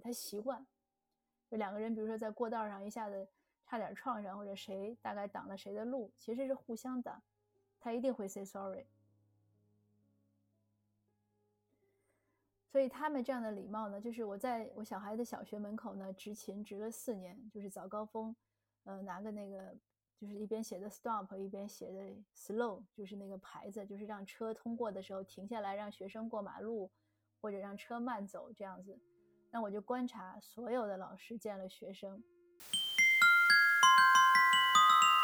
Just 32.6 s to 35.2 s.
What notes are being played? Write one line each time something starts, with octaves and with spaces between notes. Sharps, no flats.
G7
C7
F6
G#6
C6
G6
C6
B6
F#7
D#6
E6
F7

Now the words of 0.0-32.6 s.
他习惯，就两个人，比如说在过道上一下子差点撞上，或者谁大概挡了谁的路，其实是互相挡，他一定会 say sorry。所以他们这样的礼貌呢，就是我在我小孩的小学门口呢执勤执了四年，就是早高峰。呃，拿个那个，就是一边写的 stop，一边写的 slow，就是那个牌子，就是让车通过的时候停下来，让学生过马路，或者让车慢走这样子。那我就观察所有的老师见了学生，